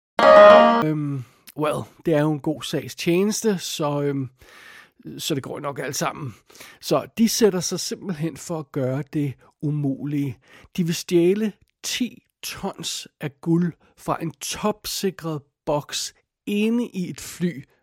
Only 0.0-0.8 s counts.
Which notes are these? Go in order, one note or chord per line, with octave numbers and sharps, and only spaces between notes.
A#3
C#4 D#5
G#3
A#3